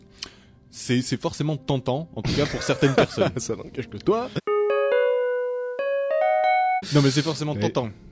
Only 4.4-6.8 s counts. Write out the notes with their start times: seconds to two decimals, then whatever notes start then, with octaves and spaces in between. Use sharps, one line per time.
4.47 G#4
4.70 C#5
4.92 B4
5.79 C#5
6.11 D#5
6.21 F#5
6.44 F#5